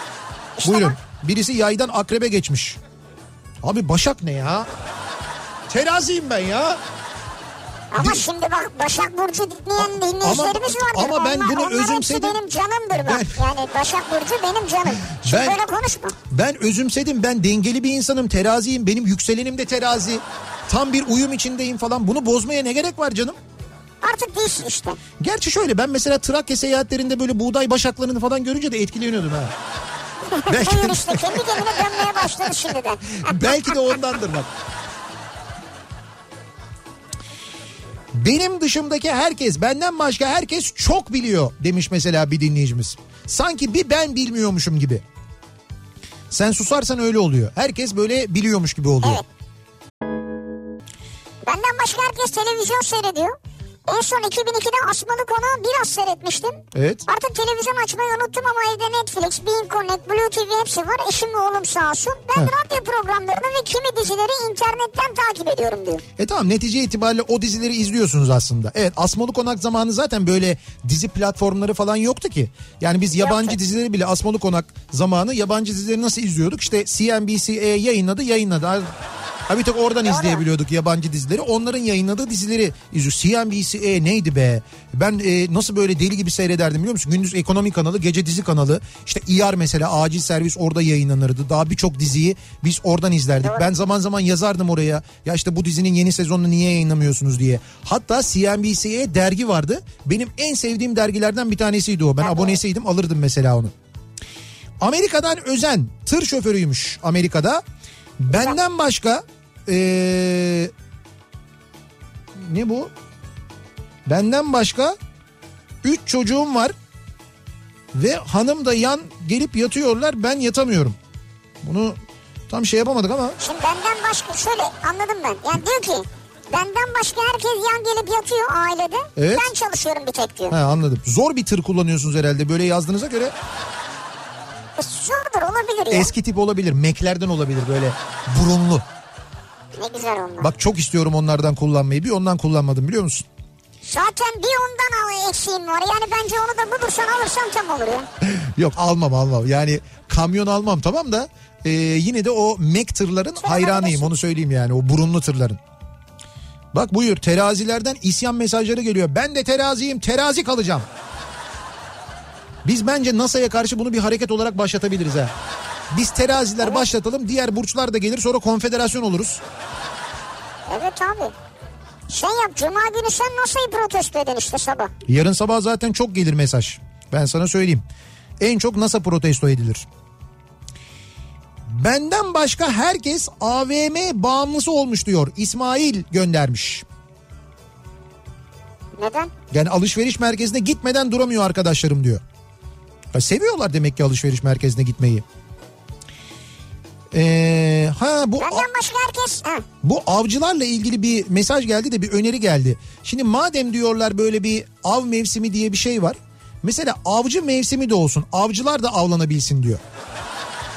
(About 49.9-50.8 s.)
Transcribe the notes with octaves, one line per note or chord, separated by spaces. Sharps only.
D2 A3 D#4 G#4 B4 G#6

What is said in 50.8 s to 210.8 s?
Benden başka herkes televizyon seyrediyor. En son 2002'de Asmalı Konağı biraz seyretmiştim. Evet. Artık televizyon açmayı unuttum ama evde Netflix, Bean Connect, Blue TV hepsi var. Eşim ve oğlum sağ olsun. Ben Evet. radyo programlarını ve kimi dizileri internetten takip ediyorum diyor. E tamam netice itibariyle o dizileri izliyorsunuz aslında. Evet Asmalı Konak zamanı zaten böyle dizi platformları falan yoktu ki. Yani biz yabancı Yoktu. dizileri bile Asmalı Konak zamanı yabancı dizileri nasıl izliyorduk? İşte CNBC yayınladı yayınladı. Ha bir tek oradan Doğru. izleyebiliyorduk yabancı dizileri. Onların yayınladığı dizileri izliyoruz. CNBC e, neydi be? Ben e, nasıl böyle deli gibi seyrederdim biliyor musun? Gündüz ekonomi kanalı, gece dizi kanalı. İşte ER mesela acil servis orada yayınlanırdı. Daha birçok diziyi biz oradan izlerdik. Doğru. Ben zaman zaman yazardım oraya. Ya işte bu dizinin yeni sezonunu niye yayınlamıyorsunuz diye. Hatta CNBC'ye dergi vardı. Benim en sevdiğim dergilerden bir tanesiydi o. Ben Tabii. abonesiydim alırdım mesela onu. Amerika'dan Özen tır şoförüymüş Amerika'da. Benden başka ee, ne bu? Benden başka 3 çocuğum var ve hanım da yan gelip yatıyorlar ben yatamıyorum. Bunu tam şey yapamadık ama Şimdi benden başka şöyle anladım ben. Yani diyor ki benden başka herkes yan gelip yatıyor ailede. Evet. Ben çalışıyorum bir tek diyor. he, anladım. Zor bir tır kullanıyorsunuz herhalde böyle yazdığınıza göre E, Zordur olabilir ya. eski tip olabilir. Meklerden olabilir böyle burunlu. Ne güzel onlar. Bak çok istiyorum onlardan kullanmayı. Bir ondan kullanmadım biliyor musun? Zaten bir ondan al eksiğim var. Yani bence onu da bulursan alırsan tam olur ya. Yok almam almam. Yani kamyon almam tamam da e, yine de o Mac tırların hayranıyım alabilirsin. onu söyleyeyim yani o burunlu tırların. Bak buyur terazilerden isyan mesajları geliyor. Ben de teraziyim terazi kalacağım. Biz bence NASA'ya karşı bunu bir hareket olarak başlatabiliriz ha. Biz teraziler başlatalım diğer burçlar da gelir sonra konfederasyon oluruz. Evet abi. Şey yap cuma günü sen NASA'yı protesto edin işte sabah. Yarın sabah zaten çok gelir mesaj. Ben sana söyleyeyim. En çok NASA protesto edilir. Benden başka herkes AVM bağımlısı olmuş diyor. İsmail göndermiş. Neden? Yani alışveriş merkezine gitmeden duramıyor arkadaşlarım diyor. Ya seviyorlar demek ki alışveriş merkezine gitmeyi. Ee, ha bu Benden başka herkes... Ha. bu avcılarla ilgili bir mesaj geldi de bir öneri geldi. Şimdi madem diyorlar böyle bir av mevsimi diye bir şey var. Mesela avcı mevsimi de olsun. Avcılar da avlanabilsin diyor.